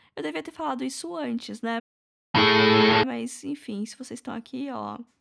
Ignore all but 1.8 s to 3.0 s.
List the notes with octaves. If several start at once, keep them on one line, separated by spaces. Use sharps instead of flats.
A2 A3 G#4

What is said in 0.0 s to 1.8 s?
Eu devia ter falado isso antes, né?